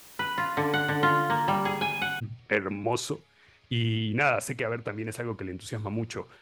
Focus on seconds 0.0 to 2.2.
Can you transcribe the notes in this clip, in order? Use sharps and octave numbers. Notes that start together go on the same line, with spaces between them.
B4
F4
D3
F#5
D3
F4
A#3
G3
G#4
G#5
F#5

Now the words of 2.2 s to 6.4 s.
hermoso. Y nada, sé que a ver también es algo que le entusiasma mucho.